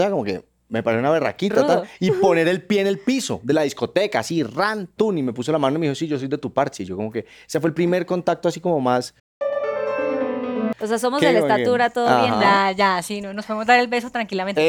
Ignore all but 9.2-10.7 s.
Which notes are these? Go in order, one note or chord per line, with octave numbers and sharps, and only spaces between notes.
D5
D5
A4
C5
C5
D4
C4
B3
B3
A3